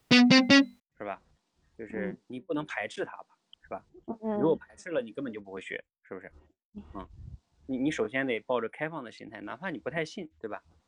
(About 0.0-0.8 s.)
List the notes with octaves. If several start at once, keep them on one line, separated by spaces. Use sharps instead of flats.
B3
C4
C#4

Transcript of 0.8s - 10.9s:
是吧？就是你不能排斥它吧，是吧？如果排斥了，你根本就不会学，是不是？嗯，你你首先得抱着开放的心态，哪怕你不太信，对吧？